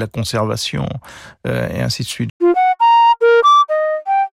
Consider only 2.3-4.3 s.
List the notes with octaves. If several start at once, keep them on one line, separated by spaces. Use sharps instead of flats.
F4
F#5
A#5
A#4
D6
D#5
G5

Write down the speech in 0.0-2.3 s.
la conservation, euh, et ainsi de suite.